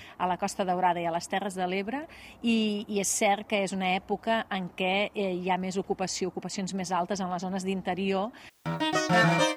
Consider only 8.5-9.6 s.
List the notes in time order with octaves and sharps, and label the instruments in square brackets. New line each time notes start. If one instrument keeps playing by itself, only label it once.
[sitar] E2
D#4
F#4 D#5
F3 A3
E3 F#3
D#4 C5 D5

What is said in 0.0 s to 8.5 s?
a la costa Daurada i a les Terres de l'Ebre i, i és cert que és una època en què eh, hi ha més ocupació, ocupacions més altes en les zones d'interior